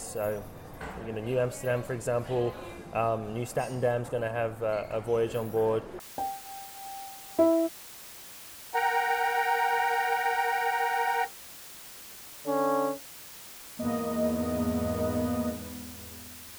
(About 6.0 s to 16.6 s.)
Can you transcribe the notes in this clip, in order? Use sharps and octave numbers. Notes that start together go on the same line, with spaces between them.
G5
E4
A#4 F#5 G5 A#5
D3 C#4
E2 G#2 A#3 B3 D#5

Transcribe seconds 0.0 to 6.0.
So, you know, Nieuw Amsterdam, for example, um, Nieuw Statendam's going to have uh, a voyage on board,